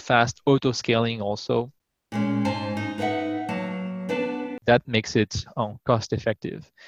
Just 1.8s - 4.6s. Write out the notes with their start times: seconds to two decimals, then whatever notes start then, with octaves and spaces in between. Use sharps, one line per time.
2.12 A#2 G#3 C#4
2.45 G#2 C5 G#5 A5
2.77 D#4
2.98 D#4 B4 D#5 E5 F#5
3.49 F#3 A#3 A5
4.09 B3 D4 B4 A5